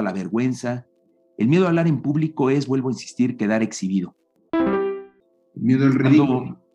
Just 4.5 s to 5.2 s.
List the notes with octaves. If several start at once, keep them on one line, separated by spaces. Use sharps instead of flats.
E4
C4
G3
G4